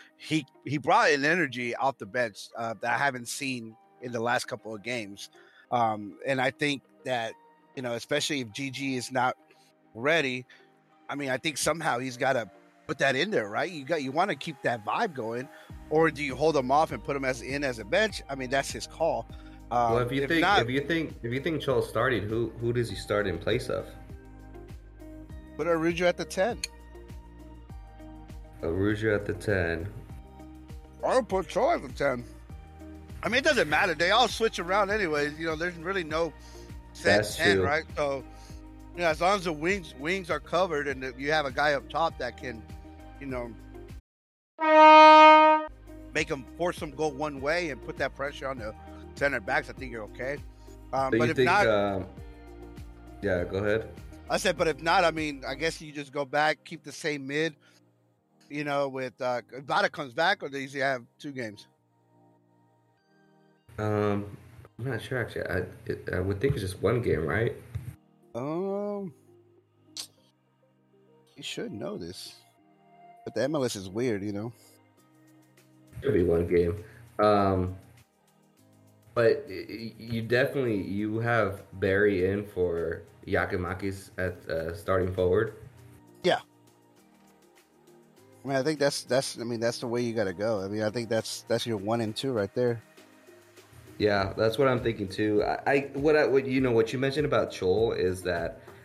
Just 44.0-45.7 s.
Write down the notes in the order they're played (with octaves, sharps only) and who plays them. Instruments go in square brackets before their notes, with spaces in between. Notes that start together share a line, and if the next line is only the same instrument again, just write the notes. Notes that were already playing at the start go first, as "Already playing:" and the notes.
[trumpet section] D#4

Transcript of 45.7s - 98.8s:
make them force them go one way and put that pressure on the center backs, I think you're okay. Um, So but you if think? not, um, yeah, go ahead. I said, but if not, I mean, I guess you just go back, keep the same mid. You know, with uh, Ibarra comes back, or does he have two games? Um, I'm not sure actually. I it, I would think it's just one game, right? Um, you should know this, but the MLS is weird, you know. Could be one game. Um, but you definitely you have Berry in for Giakoumakis at uh, starting forward. Yeah. I mean, I think that's that's. I mean, that's the way you got to go. I mean, I think that's that's your one and two right there. Yeah, that's what I'm thinking too. I, I what I what you know what you mentioned about Chol is that